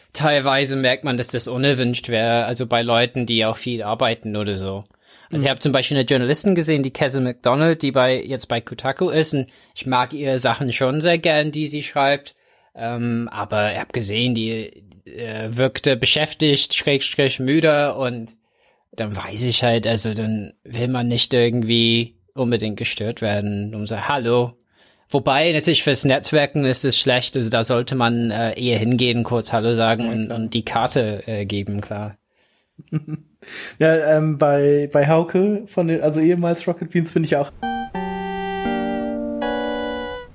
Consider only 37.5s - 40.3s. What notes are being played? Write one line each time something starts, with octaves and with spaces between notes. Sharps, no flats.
A#3 G5
F#3 G4 A5
A#3 D4
B4 C#5 F#5 G#5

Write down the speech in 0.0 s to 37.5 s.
teilweise merkt man, dass das unerwünscht wäre. Also bei Leuten, die auch viel arbeiten oder so. Also mhm. ich habe zum Beispiel eine Journalistin gesehen, die Cassie McDonald, die bei jetzt bei Kotaku ist und ich mag ihre Sachen schon sehr gern, die sie schreibt. Ähm, aber ich habe gesehen, die äh, wirkte beschäftigt, schräg, schräg müde und dann weiß ich halt, also dann will man nicht irgendwie unbedingt gestört werden, um so, hallo. Wobei natürlich fürs Netzwerken ist es schlecht, also da sollte man äh, eher hingehen, kurz Hallo sagen ja, und, und die Karte äh, geben, klar. ja, ähm, bei, bei Hauke von den, also ehemals Rocket Beans finde ich ja auch